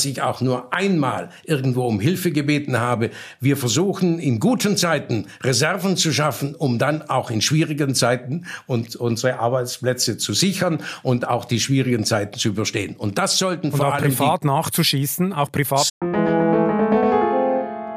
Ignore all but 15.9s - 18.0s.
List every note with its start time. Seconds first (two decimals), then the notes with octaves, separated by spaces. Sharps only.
16.02 F3
16.14 E3 G#3
16.26 G#3
16.40 G#3
16.53 A3
16.69 G#3
16.79 A3
16.92 A3 B3
17.03 A3
17.12 G#4
17.21 F4
17.32 C4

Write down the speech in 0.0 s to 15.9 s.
ich auch nur einmal irgendwo um Hilfe gebeten habe. Wir versuchen in guten Zeiten Reserven zu schaffen, um dann auch in schwierigen Zeiten und unsere Arbeitsplätze zu sichern und auch die schwierigen Zeiten zu überstehen. Und das sollten und vor allem privat nach nachzuschießen, auch privat